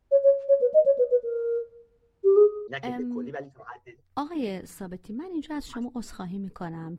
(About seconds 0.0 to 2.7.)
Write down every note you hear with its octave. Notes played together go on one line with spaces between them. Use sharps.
C#5
C#5
C#5
B4
D#5
C#5
B4
B4
A#4
G4
G#4